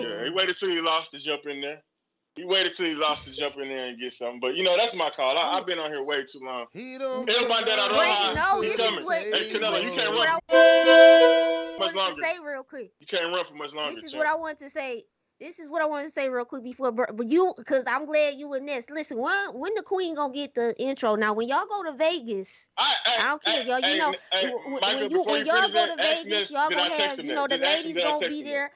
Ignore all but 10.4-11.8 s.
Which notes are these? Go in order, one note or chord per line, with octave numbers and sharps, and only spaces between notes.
E4 C5
E4 C5
B4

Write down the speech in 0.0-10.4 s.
Yeah. He waited till he lost to jump in there. He waited till he lost to jump in there and get something. But you know, that's my call. I, I've been on here way too long. He don't Everybody bring that I know, Brandon, no, he's this coming. is what Hey, this is Canelo, what, you this can't is run what I for